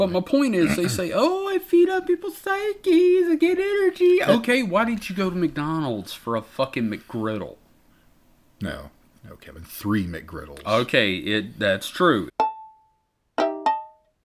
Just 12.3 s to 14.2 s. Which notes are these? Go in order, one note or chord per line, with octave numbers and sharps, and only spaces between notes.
A5
D#4 G4 E5
D#5 A5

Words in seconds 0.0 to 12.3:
but my point is, they say, "Oh, I feed on people's psyches, I get energy." Okay, why did you go to McDonald's for a fucking McGriddle? no, no, Kevin. Three McGriddles. Okay, it that's true.